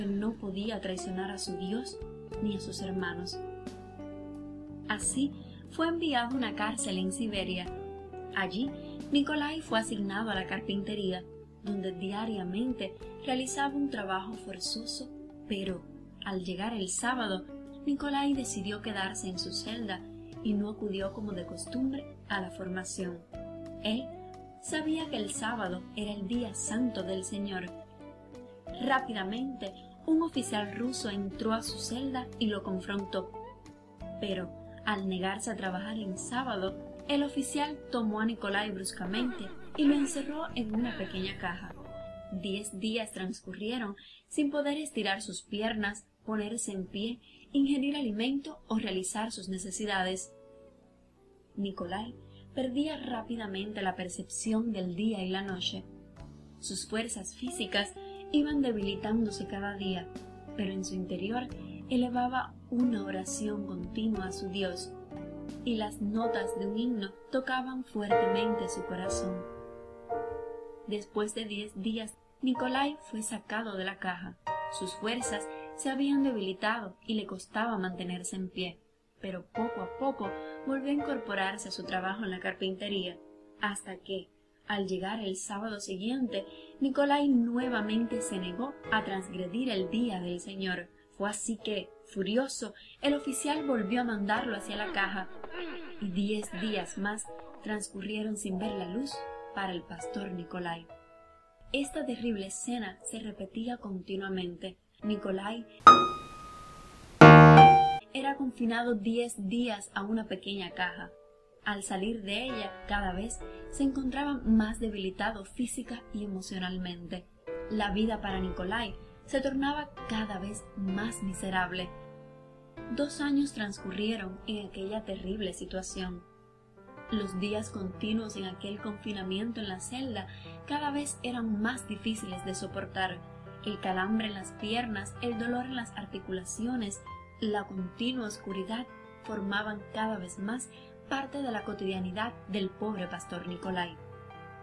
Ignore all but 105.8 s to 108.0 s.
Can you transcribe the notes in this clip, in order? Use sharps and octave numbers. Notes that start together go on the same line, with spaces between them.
D#6
D#2
G5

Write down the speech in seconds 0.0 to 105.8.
que no podía traicionar a su Dios ni a sus hermanos. Así, fue enviado a una cárcel en Siberia. Allí, Nikolai fue asignado a la carpintería, donde diariamente realizaba un trabajo forzoso, pero al llegar el sábado, Nikolai decidió quedarse en su celda y no acudió como de costumbre a la formación. Él sabía que el sábado era el día santo del Señor. Rápidamente un oficial ruso entró a su celda y lo confrontó. Pero, al negarse a trabajar en sábado, el oficial tomó a Nikolai bruscamente y lo encerró en una pequeña caja. Diez días transcurrieron sin poder estirar sus piernas, ponerse en pie, ingerir alimento o realizar sus necesidades. Nikolai perdía rápidamente la percepción del día y la noche. Sus fuerzas físicas iban debilitándose cada día, pero en su interior elevaba una oración continua a su Dios, y las notas de un himno tocaban fuertemente su corazón. Después de diez días, Nikolai fue sacado de la caja. Sus fuerzas se habían debilitado y le costaba mantenerse en pie, pero poco a poco volvió a incorporarse a su trabajo en la carpintería, hasta que, al llegar el sábado siguiente, Nicolai nuevamente se negó a transgredir el día del Señor. Fue así que, furioso, el oficial volvió a mandarlo hacia la caja, y diez días más transcurrieron sin ver la luz para el pastor Nicolai. Esta terrible escena se repetía continuamente. Nicolai